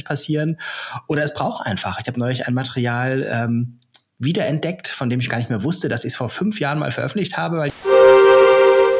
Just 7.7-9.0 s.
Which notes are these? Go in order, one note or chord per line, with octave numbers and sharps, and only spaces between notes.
G4 A#4 C5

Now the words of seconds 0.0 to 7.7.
passieren. Oder es braucht einfach. Ich habe neulich ein Material ähm, wiederentdeckt, von dem ich gar nicht mehr wusste, dass ich es vor fünf Jahren mal veröffentlicht habe, weil